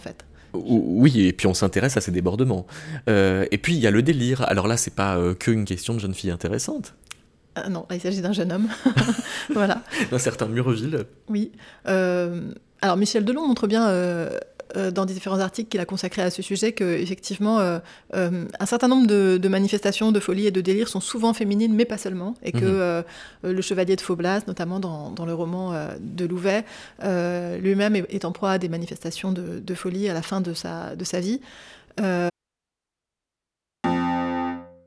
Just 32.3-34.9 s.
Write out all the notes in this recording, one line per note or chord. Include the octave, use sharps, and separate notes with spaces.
F2